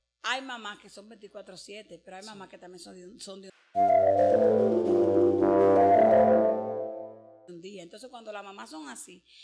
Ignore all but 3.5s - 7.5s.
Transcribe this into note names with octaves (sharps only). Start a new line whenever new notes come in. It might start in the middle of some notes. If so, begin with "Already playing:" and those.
G2 F5
E5
D5
C5
A2 B4
A4
G4
F4
G2 F4
E4
G4
F4
G2 E4
G4
F5
A2 E5
C5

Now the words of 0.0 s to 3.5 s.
hay mamás que son 24/7, pero hay mamás que también son de, un, son de